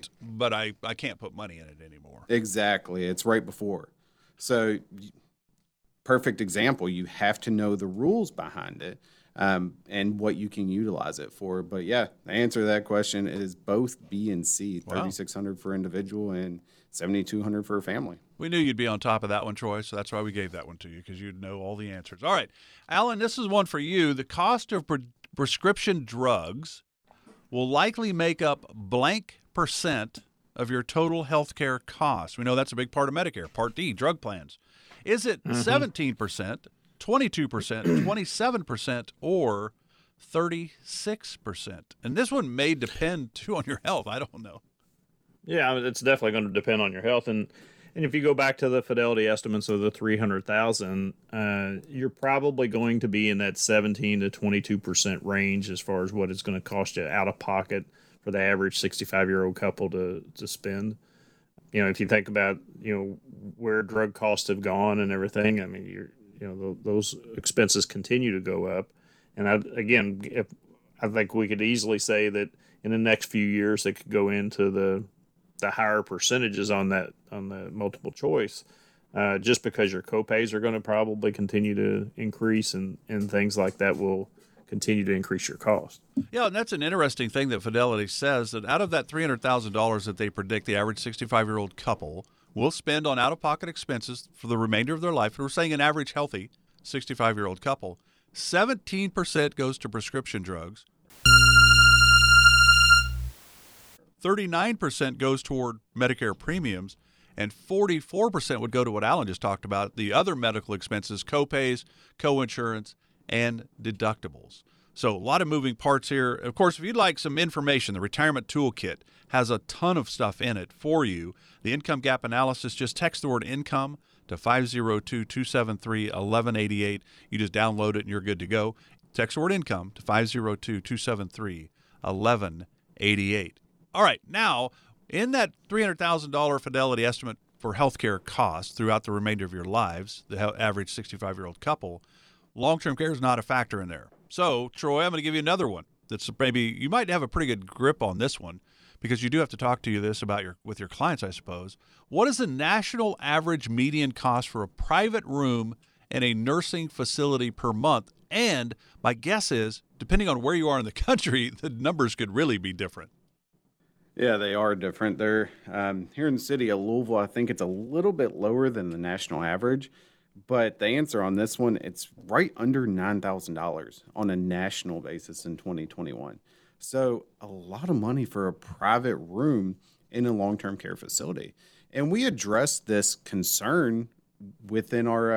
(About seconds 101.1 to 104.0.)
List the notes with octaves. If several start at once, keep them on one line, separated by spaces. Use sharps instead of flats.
B1 F6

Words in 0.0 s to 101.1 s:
account, but I, I can't put money in it anymore. Exactly. It's right before. So, perfect example. You have to know the rules behind it um, and what you can utilize it for. But yeah, the answer to that question is both B and C Wow. 3600 for individual and 7200 for a family. We knew you'd be on top of that one, Troy, so that's why we gave that one to you because you'd know all the answers. All right, Alan, this is one for you. The cost of pre- prescription drugs will likely make up blank percent of your total health care costs. We know that's a big part of Medicare, Part D, drug plans. Is it 17%, 22%, 27%, or 36%? And this one may depend too on your health. I don't know. Yeah, it's definitely going to depend on your health, and and if you go back to the fidelity estimates of the three hundred thousand, uh, you're probably going to be in that seventeen to twenty two percent range as far as what it's going to cost you out of pocket for the average sixty five year old couple to to spend. You know, if you think about you know where drug costs have gone and everything, I mean, you're you know th- those expenses continue to go up, and I, again, if I think we could easily say that in the next few years they could go into the the higher percentages on that on the multiple choice, uh, just because your copays are going to probably continue to increase and and things like that will continue to increase your cost. Yeah, and that's an interesting thing that Fidelity says that out of that $300,000 that they predict the average 65 year old couple will spend on out of pocket expenses for the remainder of their life, and we're saying an average healthy 65 year old couple, 17% goes to prescription drugs,